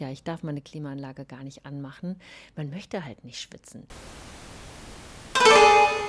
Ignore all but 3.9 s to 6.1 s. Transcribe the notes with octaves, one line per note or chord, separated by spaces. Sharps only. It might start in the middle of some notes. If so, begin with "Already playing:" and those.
C5
B4
A4
D5
G#4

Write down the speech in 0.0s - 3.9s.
ja, ich darf meine Klimaanlage gar nicht anmachen. Man möchte halt nicht schwitzen.